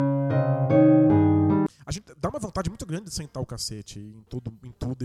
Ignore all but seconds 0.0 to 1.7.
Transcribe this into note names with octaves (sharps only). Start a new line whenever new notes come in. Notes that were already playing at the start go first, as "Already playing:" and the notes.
Already playing: C#3
C3 D#5
D#3 C#5
G2 G#4
G3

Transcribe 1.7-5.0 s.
A gente dá uma vontade muito grande de sentar o cacete em tudo, em tudo